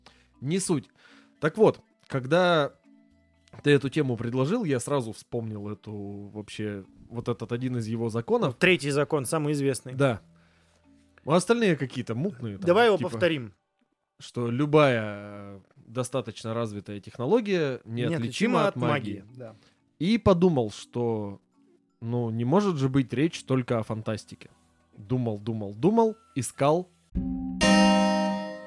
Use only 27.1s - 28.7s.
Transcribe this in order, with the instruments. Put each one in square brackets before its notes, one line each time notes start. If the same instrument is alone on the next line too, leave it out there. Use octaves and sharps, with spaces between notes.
[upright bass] F#3 C4
[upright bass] G3 [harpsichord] C4 D#4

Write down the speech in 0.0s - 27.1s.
не суть. Так вот, когда ты эту тему предложил, я сразу вспомнил эту вообще вот этот один из его законов. Третий закон, самый известный. Да. А остальные какие-то мутные. там, Давай его типа, повторим. Что любая э, достаточно развитая технология неотличима от магии. Да. И подумал, что ну не может же быть речь только о фантастике. Думал, думал, думал, искал,